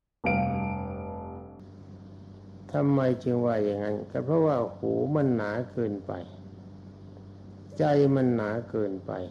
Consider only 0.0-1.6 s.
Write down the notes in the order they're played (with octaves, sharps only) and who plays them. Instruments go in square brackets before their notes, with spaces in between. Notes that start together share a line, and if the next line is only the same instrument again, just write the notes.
[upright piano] F1 G2 F5 D7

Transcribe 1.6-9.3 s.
ทำไมจึงว่าอย่างนั้น ก็เพราะว่าหูมันหนาเกินไปใจมันหนาเกินไป